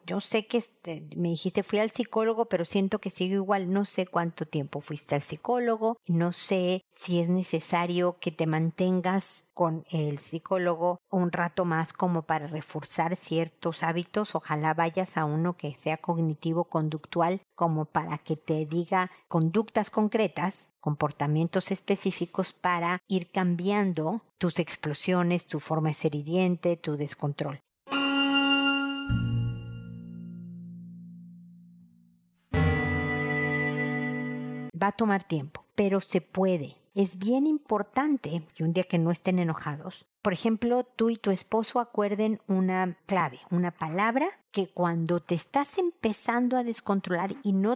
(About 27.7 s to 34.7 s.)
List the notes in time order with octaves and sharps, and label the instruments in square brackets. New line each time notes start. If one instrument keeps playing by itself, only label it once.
[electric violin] C#4 F6
[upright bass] A#2 F3
[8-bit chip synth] F2 D#3 [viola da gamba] D3 B3 [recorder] B6